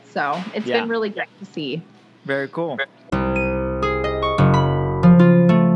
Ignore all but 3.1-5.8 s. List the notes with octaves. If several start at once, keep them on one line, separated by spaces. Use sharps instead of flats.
C2
D#7
G#4
D#5
C#6
F#1
B5
F3
F4
A3